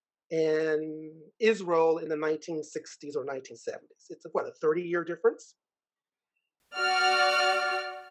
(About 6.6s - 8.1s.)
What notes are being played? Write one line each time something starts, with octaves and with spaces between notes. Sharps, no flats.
F#4 D5 F6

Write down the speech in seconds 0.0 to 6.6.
and Israel in the 1960s or 1970s. It's a, what, a 30 year difference?